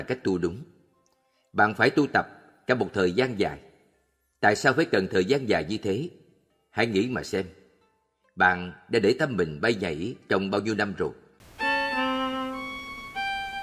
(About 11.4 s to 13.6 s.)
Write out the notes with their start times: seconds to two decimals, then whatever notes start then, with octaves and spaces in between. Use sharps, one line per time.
11.59 C#4 A5
11.95 C4
12.55 C#6
13.16 G5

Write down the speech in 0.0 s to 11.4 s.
cách tu đúng. Bạn phải tu tập cả một thời gian dài. Tại sao phải cần thời gian dài như thế? Hãy nghĩ mà xem. Bạn đã để tâm mình bay nhảy trong bao nhiêu năm rồi?